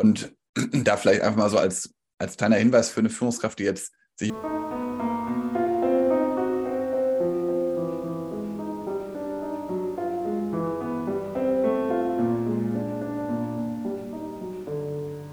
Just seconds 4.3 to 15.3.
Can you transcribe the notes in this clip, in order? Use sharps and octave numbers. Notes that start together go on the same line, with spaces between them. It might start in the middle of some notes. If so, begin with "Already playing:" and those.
Already playing: A3
D#4
B3
A#3
B2
F4
C4
D#4
F#4
C4
C4
F3
C4
E3
E3
G#3
D#4
G3
D4
D#4
F#3
F4
G#3
E3
B3
G3
C4
A3
F4
A#2
G#3
D4
D4
A#2
A#2
G3
D#4
F#3
D3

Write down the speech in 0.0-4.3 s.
Und da vielleicht einfach mal so als als kleiner Hinweis für eine Führungskraft, die jetzt sich